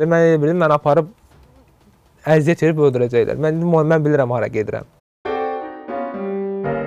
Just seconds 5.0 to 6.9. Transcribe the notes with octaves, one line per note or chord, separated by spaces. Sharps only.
C4 F#4 A4 C5 D5 G5
D#4
B3 C#4 F4 F#4
G3
G1 A#3 C#4 A#4 D#5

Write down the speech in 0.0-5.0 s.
Dedim mən elə bilirəm mən aparıb əziyyət verib öldürəcəklər. Mən dedim mən bilirəm hara gedirəm.